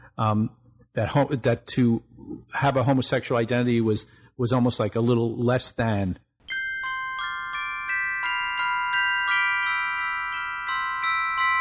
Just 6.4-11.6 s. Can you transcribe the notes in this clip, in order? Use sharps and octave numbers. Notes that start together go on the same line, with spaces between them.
G6 C7 G7
C6 G6 C7 G7
D6 F6 A6
D6 A6 D7
G6 B6 E7
B5 F6 C7 F7
B5 F6 C7 F7
G6 B6 F7
D6 F6 B6 D7 G7
E6 B6 D7 G7
E6 B6 F7
F6 B6 E7 G7
C6 E6 G6 B6
E6 B6 D7
C6 E6 B6 D7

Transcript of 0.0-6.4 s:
um, that that to have a homosexual identity was was almost like a little less than,